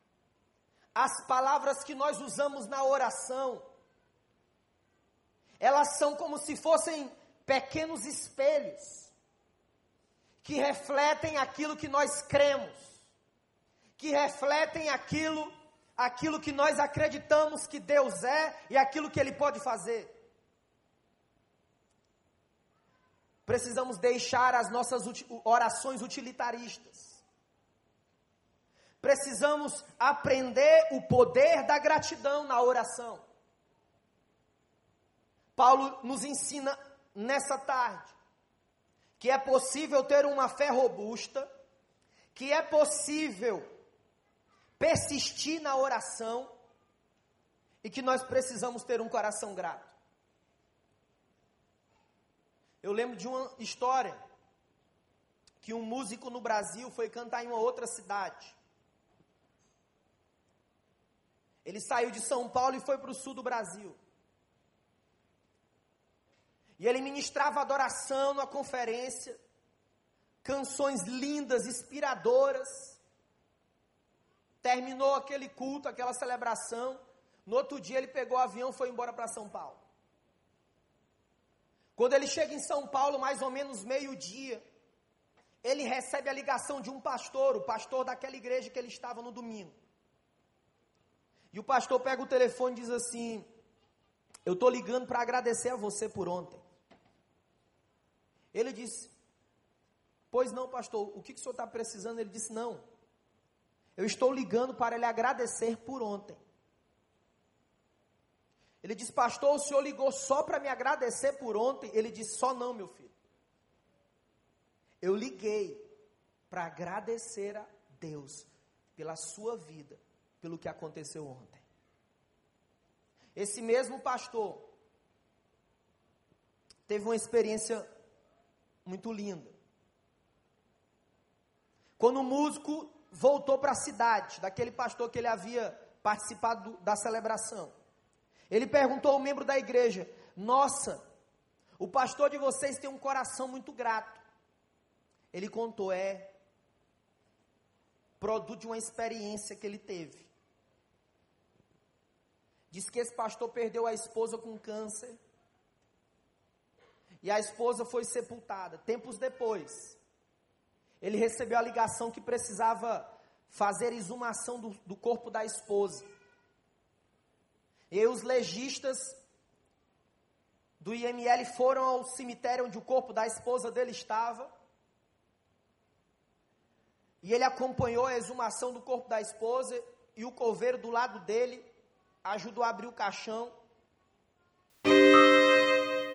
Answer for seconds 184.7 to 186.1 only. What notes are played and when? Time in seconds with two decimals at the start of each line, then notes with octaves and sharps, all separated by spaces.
184.85 D4 G4 C5 D#5
185.13 C#6 D#6 E6